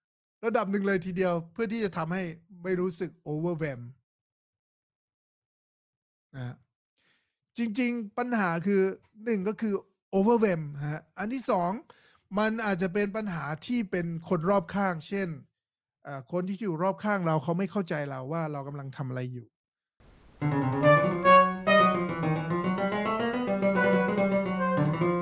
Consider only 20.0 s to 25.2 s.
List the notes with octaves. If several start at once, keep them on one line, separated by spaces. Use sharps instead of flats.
D3
C#3
C3
C#3
D3 D5
E3
F#3
F3
F#3 C#5
G3 D#5
F#3
F3
E3
D#3
E3
F3
F#3
G3
G#3
A3
A#3
B3
G3
G3
F#3 B4
G3
F#3
G#3
G3
G3
F#3
C5
D3
D#3
E3
F3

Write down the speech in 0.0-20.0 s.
ระดับหนึ่งเลยทีเดียว เพื่อที่จะทำให้ ไม่รู้สึก overwhelm นะจริง ๆ ปัญหาคือหนึ่งก็คือ overwhelm ฮะอันที่สองมันอาจจะเป็นปัญหาที่เป็นคนรอบข้าง เช่นคนที่อยู่รอบข้างเราเขาไม่เข้าใจเราว่าเรากำลังทำอะไรอยู่